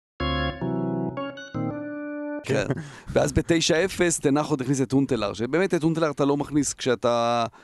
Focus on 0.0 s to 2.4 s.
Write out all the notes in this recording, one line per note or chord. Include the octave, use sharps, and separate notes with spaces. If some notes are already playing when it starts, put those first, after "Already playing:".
D2 C4 F4 C#5 G#6
C3 E3 F#3
C#4 C#5
F#6
A#2 D#3 C4
D4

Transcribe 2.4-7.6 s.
כן. ואז ב-9-0 טן האח הכניס את טון טלר, שבאמת את טון טלר אתה לא מכניס כשאתה